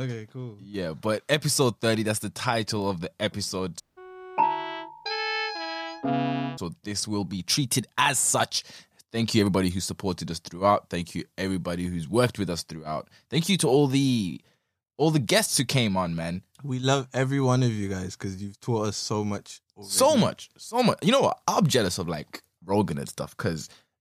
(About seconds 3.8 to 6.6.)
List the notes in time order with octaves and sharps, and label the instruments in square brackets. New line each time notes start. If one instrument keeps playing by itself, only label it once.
[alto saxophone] F#4
[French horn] E4 [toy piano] A5 A#5
[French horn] A4 [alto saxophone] G#5
[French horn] E4
[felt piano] C#3 B3 F5 [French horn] E3